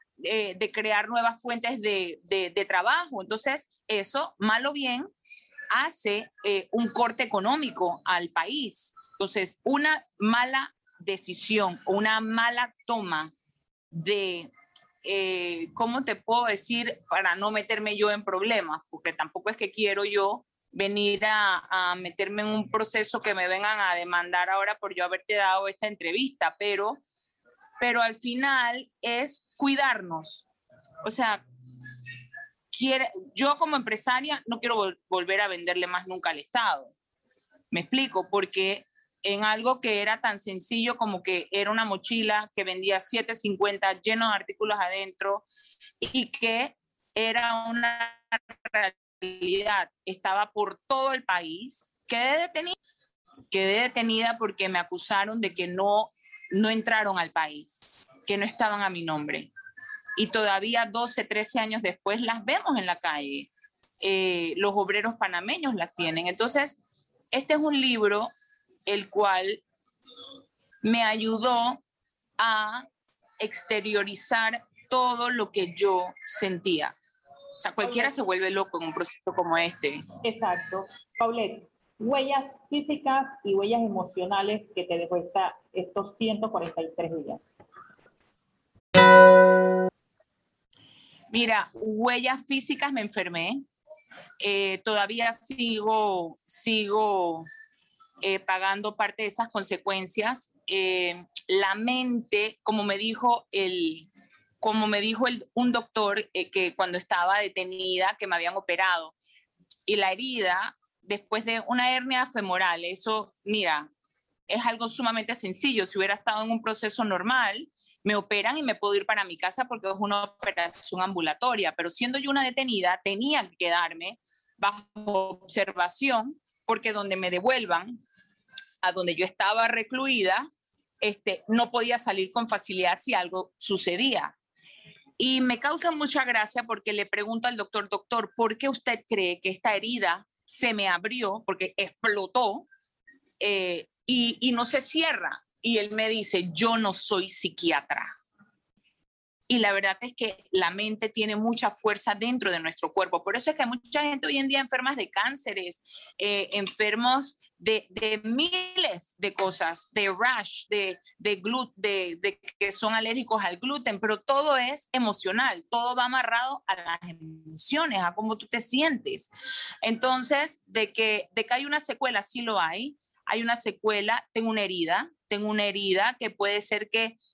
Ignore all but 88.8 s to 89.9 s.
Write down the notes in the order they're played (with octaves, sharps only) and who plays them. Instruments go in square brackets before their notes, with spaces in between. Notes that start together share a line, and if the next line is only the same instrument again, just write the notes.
[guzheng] F#3 B4